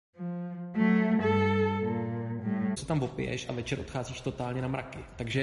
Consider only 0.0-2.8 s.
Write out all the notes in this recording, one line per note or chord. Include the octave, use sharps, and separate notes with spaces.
F3
F#3 A3
G2 A4
A#2
A2 G3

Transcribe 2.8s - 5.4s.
se tam opiješ a večer odcházíš totálně na mraky. Takže